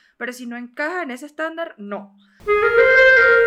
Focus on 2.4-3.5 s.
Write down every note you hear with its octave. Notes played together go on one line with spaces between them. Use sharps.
G#4
A#4
C5
C5
A#4